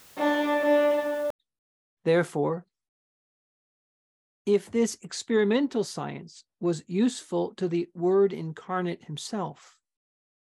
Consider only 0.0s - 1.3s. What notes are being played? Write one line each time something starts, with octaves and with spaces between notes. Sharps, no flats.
D4
D4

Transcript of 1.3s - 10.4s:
Therefore, if this experimental science was useful to the Word incarnate himself,